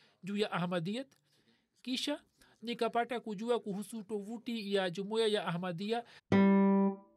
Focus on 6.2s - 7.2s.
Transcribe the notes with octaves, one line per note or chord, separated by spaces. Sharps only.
G3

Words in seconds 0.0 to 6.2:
juu ya ahmadiyat kisha nikapata kujua kuhusu tovuti ya jumuiya ya ahmadia